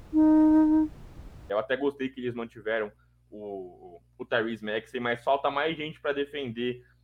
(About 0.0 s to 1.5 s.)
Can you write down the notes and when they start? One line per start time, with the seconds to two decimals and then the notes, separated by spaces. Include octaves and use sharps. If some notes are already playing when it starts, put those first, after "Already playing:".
0.13 D#4